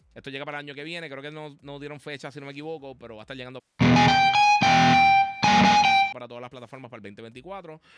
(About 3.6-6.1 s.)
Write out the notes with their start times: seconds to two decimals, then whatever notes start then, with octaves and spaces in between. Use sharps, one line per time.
3.81 E2 B2 G#3
3.96 G#5
4.08 G5
4.35 G#5
4.62 E2 B2 G#3 G5
5.44 F2 D3 G3 A#3 G#5
5.65 G#5
5.85 G5